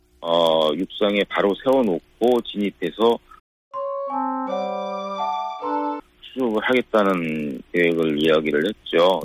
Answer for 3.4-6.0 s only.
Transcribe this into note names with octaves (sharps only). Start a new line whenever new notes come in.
C#5 C6
C4 G#5 A5
G3 C5 C#5 F#5 D6
E5 F#5 A5
D4 A4 B4 A#5 C6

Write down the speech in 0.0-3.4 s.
어, 육상에 바로 세워놓고 진입해서